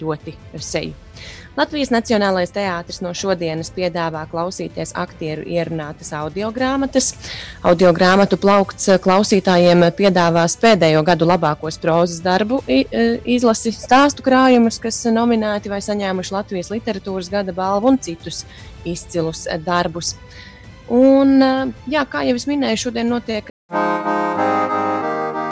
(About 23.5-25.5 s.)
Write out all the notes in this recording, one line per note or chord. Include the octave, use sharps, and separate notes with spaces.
F3 G#3 D#4
F3 G#3 D#4
G#2 G3 C4 D#4 G#4
G#2 G3 C4 D#4 G#4
D#3 A#3 D#4 G4
D#3 A#3 D#4 G4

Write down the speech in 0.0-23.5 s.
ļoti seju. Latvijas Nacionālais teātris no šodienas piedāvā klausīties aktieru ierunātas audio grāmatas. Audio grāmatu plaukts klausītājiem piedāvās pēdējo gadu labākos prozas darbu e, izlasi, stāstu krājumus, kas nominēti vai saņēmuši Latvijas literatūras gada balvu un citus izcilus darbus. Un, eh, jā, kā jau es minēju, šodien notiek